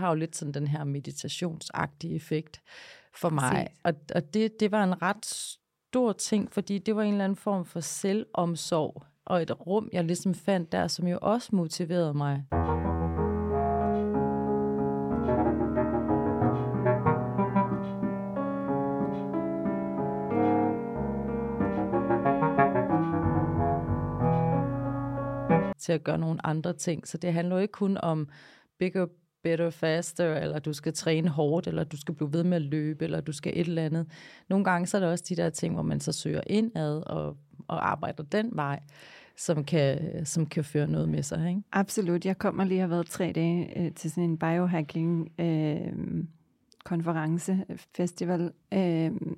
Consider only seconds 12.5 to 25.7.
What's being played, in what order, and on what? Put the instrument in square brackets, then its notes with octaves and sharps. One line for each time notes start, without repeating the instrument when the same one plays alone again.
[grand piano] E2 [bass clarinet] C#3
[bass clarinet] D#3
[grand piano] E2 [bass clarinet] G3
[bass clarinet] E3
[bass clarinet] D#3 [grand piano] G#3
[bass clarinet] C#3 [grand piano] G#3
[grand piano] G#3
C#3
G#3
C#3
D#2
[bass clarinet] B2
G#2
[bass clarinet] A#2 [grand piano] D#4
[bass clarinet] A#2
[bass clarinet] B2 [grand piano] D#4
[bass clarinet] A#2
[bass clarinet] G#2 [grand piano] C#3
[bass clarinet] G2
[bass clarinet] G#2 [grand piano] B2
[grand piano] G3
[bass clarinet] B2
[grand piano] B2 [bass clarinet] D#3
[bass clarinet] G3 [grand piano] G4
[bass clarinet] G3
[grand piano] G3
G3
C#4
C#3
G3
E4
G3
C#3
[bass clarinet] G#2 [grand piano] A#3
[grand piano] A#3
C#2
A#3
[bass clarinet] G2 [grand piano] G3
[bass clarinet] G#2
[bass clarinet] A#2 [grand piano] C#4
[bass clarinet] A#2
[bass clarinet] C#3 [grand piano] C#4
[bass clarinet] D#3
[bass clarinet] C#3 [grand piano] G3
[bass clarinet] B2
[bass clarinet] G#2 [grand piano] E3
[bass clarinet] G2
[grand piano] G1
[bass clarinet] G#2
[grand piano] G1 [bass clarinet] C#3
[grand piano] G1
[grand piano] B2 [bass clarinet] E3
[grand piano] C#4
C#4
C#4
[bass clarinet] E3 [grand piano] G3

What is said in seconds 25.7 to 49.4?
til at gøre nogle andre ting. Så det handler jo ikke kun om bigger, better, faster, eller du skal træne hårdt, eller du skal blive ved med at løbe, eller du skal et eller andet. Nogle gange så er der også de der ting, hvor man så søger indad og, og arbejder den vej, som kan, som kan føre noget med sig. Ikke? Absolut. Jeg kommer lige har været tre dage øh, til sådan en biohacking øh, konference, festival, øh,